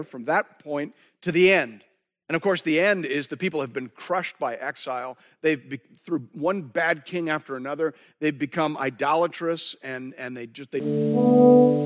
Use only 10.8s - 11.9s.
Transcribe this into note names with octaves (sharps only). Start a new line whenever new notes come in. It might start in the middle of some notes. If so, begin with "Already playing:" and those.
Already playing: D3 A3
B3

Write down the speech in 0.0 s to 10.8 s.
from that point to the end. And of course, the end is the people have been crushed by exile. They've, through one bad king after another, they've become idolatrous and, and they just, they